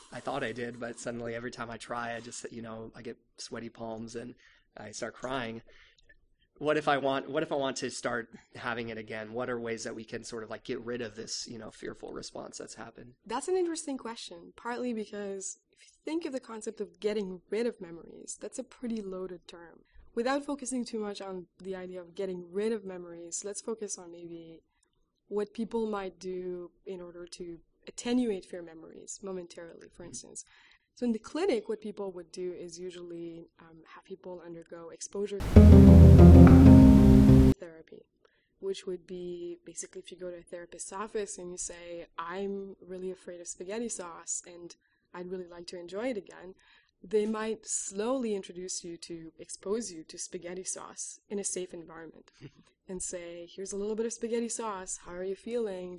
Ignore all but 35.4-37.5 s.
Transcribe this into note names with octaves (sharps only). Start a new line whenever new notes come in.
E2 G#3
C3 G3
E2
C3
E2 F3
C3 F3
E2 C4
C3 G#3
C2
C3
C2
C3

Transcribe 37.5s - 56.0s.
therapy which would be basically if you go to a therapist's office and you say, I'm really afraid of spaghetti sauce and I'd really like to enjoy it again, they might slowly introduce you to expose you to spaghetti sauce in a safe environment and say, here's a little bit of spaghetti sauce. How are you feeling?